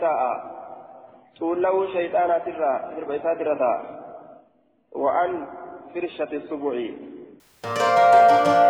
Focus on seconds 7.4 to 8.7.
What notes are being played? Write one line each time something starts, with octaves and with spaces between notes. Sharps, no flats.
A#2
A#3 C5 D5
A#3 A#4
A#3 G4
A#3 D4
F3 D4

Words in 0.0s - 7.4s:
taa'a xuullawuu shayxaanaatirraa hirba isaatirra taa'a wa'an firshati subuci